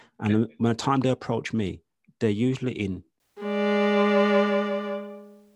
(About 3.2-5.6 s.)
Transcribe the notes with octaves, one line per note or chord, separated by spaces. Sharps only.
G#3 D5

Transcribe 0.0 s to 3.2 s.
And by the time they approach me, they're usually in